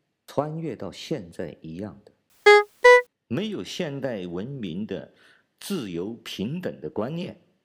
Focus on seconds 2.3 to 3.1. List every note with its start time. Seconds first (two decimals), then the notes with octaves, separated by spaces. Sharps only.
2.47 G#4
2.85 B4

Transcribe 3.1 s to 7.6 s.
没有现代文明的自由平等的观念。